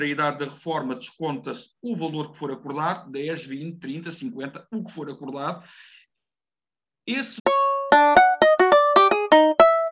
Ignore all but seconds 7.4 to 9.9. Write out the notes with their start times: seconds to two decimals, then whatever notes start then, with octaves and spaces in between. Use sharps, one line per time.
7.46 C#5
7.92 D4
8.16 F#5
8.42 D#5
8.59 F#4
8.72 D5
8.96 G4
9.11 G#4
9.32 D#4
9.60 E5